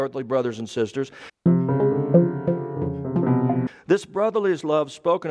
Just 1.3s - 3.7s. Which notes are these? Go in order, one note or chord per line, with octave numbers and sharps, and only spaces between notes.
C3 F3
C#3
G#3
D3
F3
F3
D3
F2 C#3
C3
F3
C3
B2
F3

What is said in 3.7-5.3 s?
this brotherly love spoken